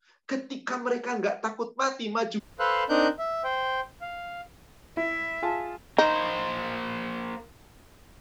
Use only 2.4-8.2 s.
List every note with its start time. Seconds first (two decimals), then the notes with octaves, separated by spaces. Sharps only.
2.59 A4 B4 C5 F5 E6 F#6
2.89 C4 D4 D#4 A#4 F#6 G6
3.19 E5
3.44 C5 G5
4.01 F5
4.97 E4 E5
5.42 F4 G#4 A5
5.98 A#3 D#4 C5